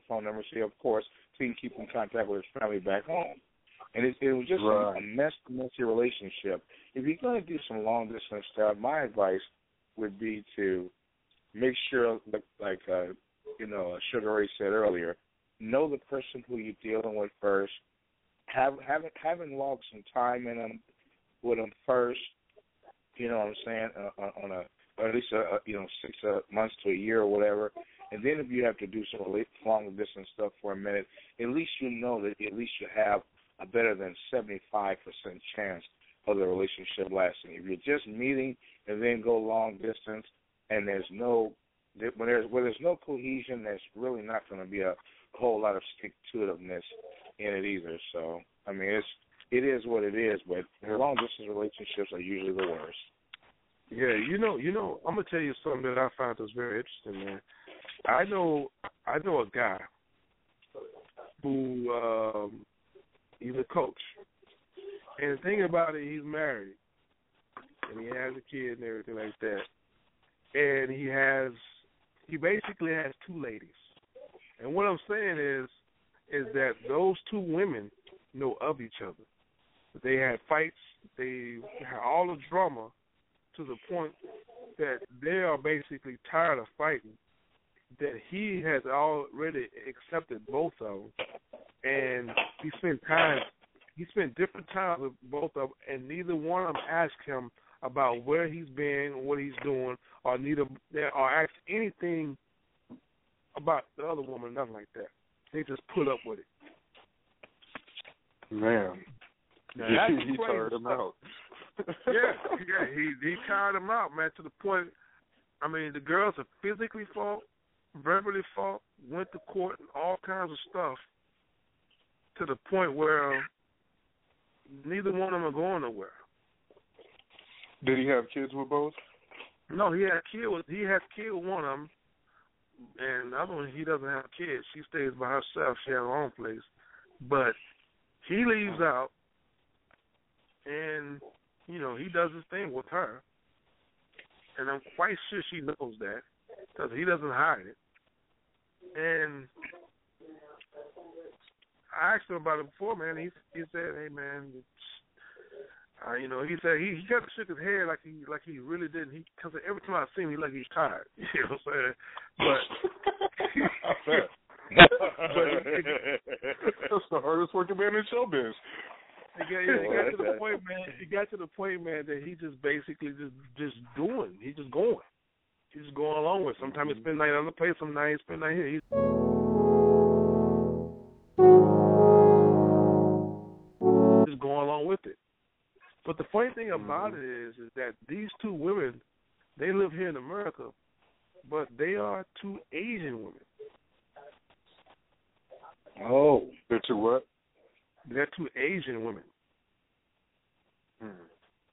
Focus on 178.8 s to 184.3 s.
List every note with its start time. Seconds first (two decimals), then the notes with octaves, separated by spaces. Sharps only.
178.93 E2 B2 A3 C#5
179.54 G#4
181.38 G#2 D#3 F#3 F#4
181.98 G#4
183.82 A2 F#3 A3 C#4 F#4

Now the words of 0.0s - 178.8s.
phone number. So of course, so he can keep in contact with his family back home. And it, it was just Right. a, a messy, messy relationship. If you're going to do some long distance stuff, my advice would be to make sure, like, like uh, you know, Sugar Ray said earlier, know the person who you're dealing with first. Have having having logged some time in them with them first. You know what I'm saying? Uh, on- on a or at least a, a you know six uh, months to a year or whatever. And then if you have to do some long distance stuff for a minute, at least you know that at least you have a better than 75% chance of the relationship lasting. If you're just meeting and then go long distance, and there's no when there's where there's no cohesion, there's really not going to be a whole lot of stick to itiveness in it either. So I mean, it's it is what it is. But long distance relationships are usually the worst. Yeah, you know, you know, I'm gonna tell you something that I found was very interesting, man. I know, I know a guy who um, he's a coach, and the thing about it, he's married, and he has a kid and everything like that, and he has, he basically has two ladies, and what I'm saying is, is that those two women know of each other. They had fights. They had all the drama to the point that they are basically tired of fighting. That he has already accepted both of them, and he spent time. He spent different times with both of them, and neither one of them asked him about where he's been, what he's doing, or neither or asked anything about the other woman, nothing like that. They just put up with it. Man, now, he, he tired him out. yeah, yeah, he he tired him out, man, to the point. I mean, the girls are physically fought, verbally fought, went to court, and all kinds of stuff. To the point where neither one of them are going nowhere. Did he have kids with both? No, he had killed. He has killed one of them, and the other one he doesn't have kids. She stays by herself. She has her own place, but he leaves out, and you know he does his thing with her, and I'm quite sure she knows that because he doesn't hide it. And I asked him about it before, man. He he said, "Hey, man, uh, you know," he said he he got shook his head like he like he really didn't. He because every time I see him, he like he's tired. You know what I'm saying? But. That's the hardest working man in showbiz. It got, it got to the point, man. It got to the point, man, that he just basically just just doing. He's just going. He's just going along with. It. Sometimes he spend night on the place, some night he spend night here. He's